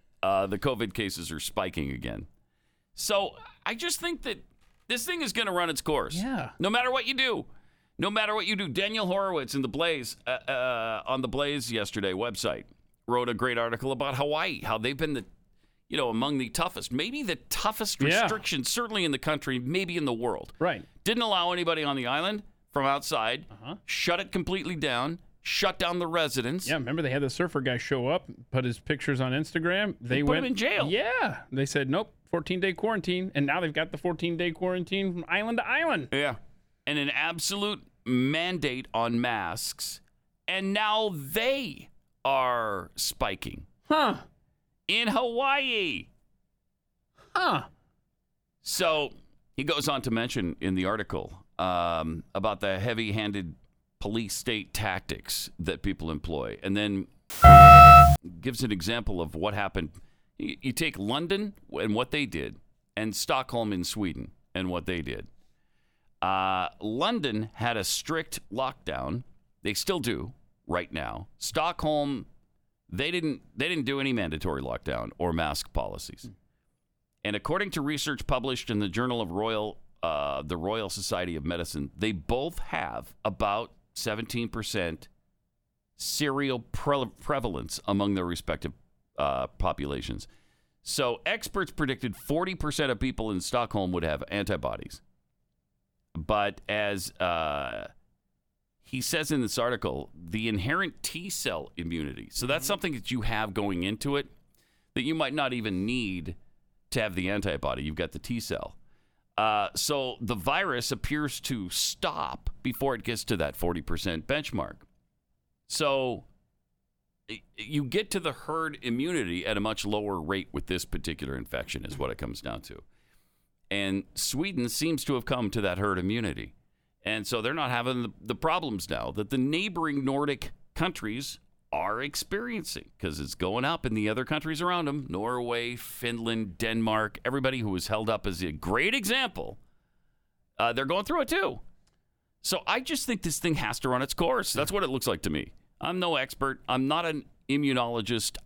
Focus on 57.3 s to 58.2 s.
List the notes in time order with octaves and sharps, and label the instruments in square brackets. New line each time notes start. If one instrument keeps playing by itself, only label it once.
[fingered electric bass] D2 C#3 F#3 [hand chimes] F5 [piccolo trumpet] E6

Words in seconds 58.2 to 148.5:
gives an example of what happened. You, you take London and what they did, and Stockholm in Sweden and what they did. Uh, London had a strict lockdown. They still do right now. Stockholm, they didn't they didn't do any mandatory lockdown or mask policies. And according to research published in the Journal of Royal, uh, the Royal Society of Medicine, they both have about 17% serial pre- prevalence among their respective uh, populations. So experts predicted 40% of people in Stockholm would have antibodies. But as uh, he says in this article, the inherent T cell immunity. So that's something that you have going into it that you might not even need to have the antibody. You've got the T cell. Uh, so the virus appears to stop before it gets to that 40% benchmark. So you get to the herd immunity at a much lower rate with this particular infection, is what it comes down to. And Sweden seems to have come to that herd immunity. And so they're not having the, the problems now that the neighboring Nordic countries are experiencing because it's going up in the other countries around them Norway, Finland, Denmark, everybody who was held up as a great example. Uh, they're going through it too. So I just think this thing has to run its course. That's what it looks like to me. I'm no expert. I'm not an immunologist.